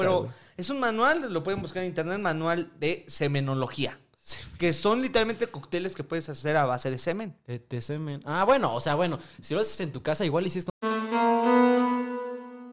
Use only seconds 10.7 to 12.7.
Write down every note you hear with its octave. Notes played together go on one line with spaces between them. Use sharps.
A3
A#3
B3